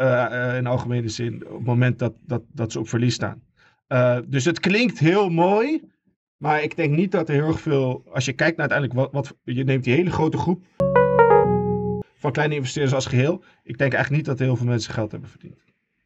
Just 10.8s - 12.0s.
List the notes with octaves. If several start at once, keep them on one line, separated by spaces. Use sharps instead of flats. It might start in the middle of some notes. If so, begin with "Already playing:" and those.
Already playing: C#2 C#3 F#3 C#5
B4
A#4
G#4
E2 B2 F#3